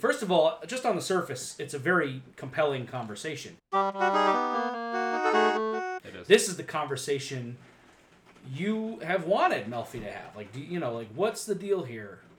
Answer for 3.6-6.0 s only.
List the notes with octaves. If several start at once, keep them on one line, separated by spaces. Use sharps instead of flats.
G3 G4
G3
F#4
D#4 G#4
G4
B3
A#3
A#3
F#4
D#4
A4
A3 F#4 G#4
A3
F#4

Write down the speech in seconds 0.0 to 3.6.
First of all, just on the surface, it's a very compelling conversation.